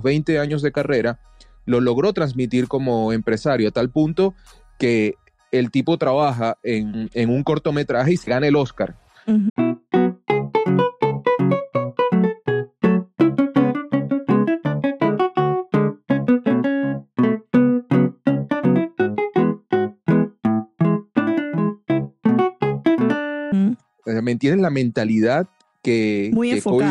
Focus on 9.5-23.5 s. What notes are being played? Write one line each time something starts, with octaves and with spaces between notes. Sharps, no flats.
B2 E4
F#3 B3 F#4
C#2 G#4
A4
C#3 F#3
B4
C#2 A4
B4
C#3 F#3
C#5
B2 C#5
B4
F#3 A3
A4
B2 G#4
F#3 A3 A4
C#2 E4
C#4
C#3 G#3 B3 C#4
D4
C#2 C#4
C#4
C#3 G#3 B3 F#4
E4
D2 D4
C#4
D3 G#3 E4
F#4
D2 F#4
D3 G#3
C#2 C#4
B3
B2 A3 C#4
C#4
C#2
B2 A3
C#2 B3
C#3 F#3 B3
C#2 C#4
D4
C#3 F#3 B3
E4
G#2 F#4
G#4
E3 G#3 B3 F#4
G#2 F#4
E3 G#3 B3
A2
E3 G#3
A2 D4
E4
D4
E3 G#3
C#2 E4
B2 A3
F#4
C#2 G#4
E4
B2 A3
D4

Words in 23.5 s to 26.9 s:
¿Me entiendes la mentalidad que, Kobe